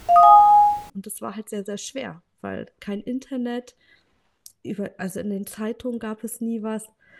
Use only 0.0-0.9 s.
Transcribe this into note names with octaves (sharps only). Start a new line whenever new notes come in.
F5
D#6
G#5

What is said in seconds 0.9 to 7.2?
Und das war halt sehr, sehr schwer, weil kein Internet, über, also in den Zeitungen gab es nie was.